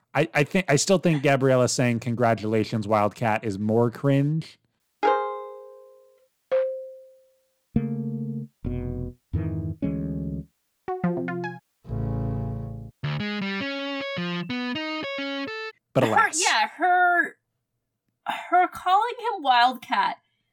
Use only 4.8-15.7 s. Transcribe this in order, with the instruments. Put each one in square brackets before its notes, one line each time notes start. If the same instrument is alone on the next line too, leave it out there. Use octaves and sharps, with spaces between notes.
[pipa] G#4 A#4 C5
[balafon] C5
[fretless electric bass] C#3 A3 A#3
F1 B2
F2 G#2 D#3 E3
D2 E3 G#3 C#4
[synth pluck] F#4
F3
C3
F4
G#5
[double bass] A1 C#3
[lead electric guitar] D2
G#3
G3
C#4
C#5
F3
B3
D#4
C#5
C#4
A4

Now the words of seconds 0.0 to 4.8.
I, I think I still think Gabriella saying congratulations Wildcat is more cringe,